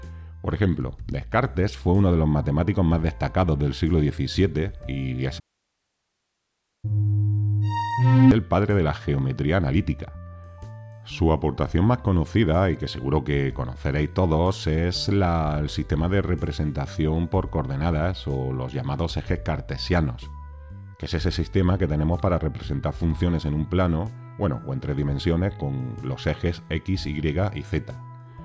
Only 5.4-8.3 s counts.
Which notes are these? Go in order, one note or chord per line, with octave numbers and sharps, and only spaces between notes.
G#2
A#5
B2 C4